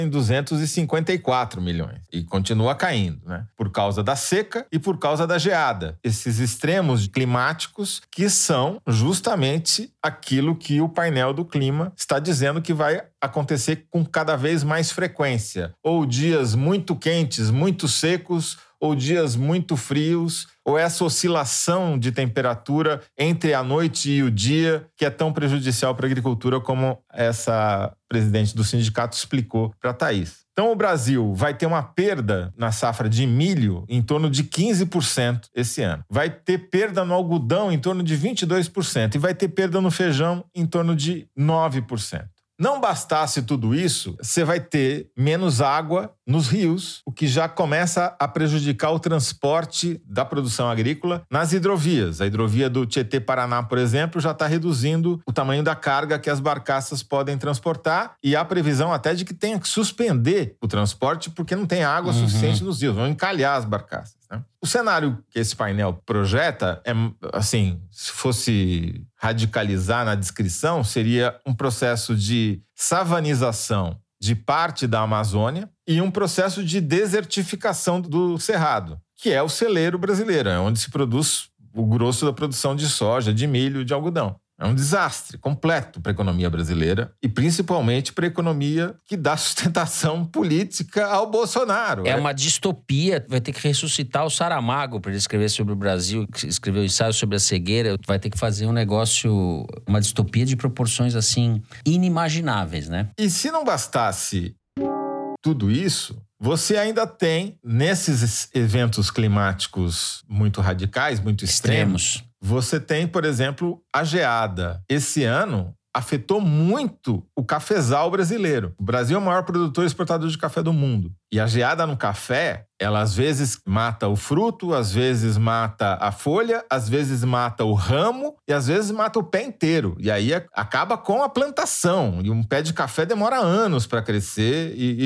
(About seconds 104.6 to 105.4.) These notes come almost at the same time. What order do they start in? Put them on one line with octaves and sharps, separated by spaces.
C#4 G4 D#4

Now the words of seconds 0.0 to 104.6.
em 254 milhões. E continua caindo, né? Por causa da seca e por causa da geada. Esses extremos climáticos que são justamente aquilo que o painel do clima está dizendo que vai acontecer com cada vez mais frequência. Ou dias muito quentes, muito secos, ou dias muito frios, ou essa oscilação de temperatura entre a noite e o dia, que é tão prejudicial para a agricultura, como essa presidente do sindicato explicou para a Thaís. Então, o Brasil vai ter uma perda na safra de milho em torno de 15% esse ano. Vai ter perda no algodão em torno de 22% e vai ter perda no feijão em torno de 9%. Não bastasse tudo isso, você vai ter menos água nos rios, o que já começa a prejudicar o transporte da produção agrícola nas hidrovias. A hidrovia do Tietê-Paraná, por exemplo, já está reduzindo o tamanho da carga que as barcaças podem transportar e há previsão até de que tenha que suspender o transporte porque não tem água uhum. suficiente nos rios, vão encalhar as barcaças. Né? O cenário que esse painel projeta é, assim, se fosse radicalizar na descrição, seria um processo de savanização de parte da Amazônia e um processo de desertificação do cerrado, que é o celeiro brasileiro, é onde se produz o grosso da produção de soja, de milho, de algodão. É um desastre completo para a economia brasileira e principalmente para a economia que dá sustentação política ao Bolsonaro. É uma distopia. Vai ter que ressuscitar o Saramago para ele escrever sobre o Brasil, escreveu um ensaio sobre a cegueira. Vai ter que fazer um negócio, uma distopia de proporções assim inimagináveis, né? E se não bastasse